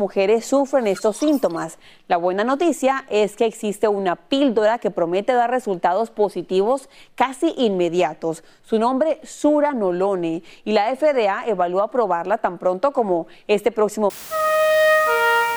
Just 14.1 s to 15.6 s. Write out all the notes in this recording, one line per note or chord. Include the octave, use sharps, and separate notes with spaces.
D#5
A#4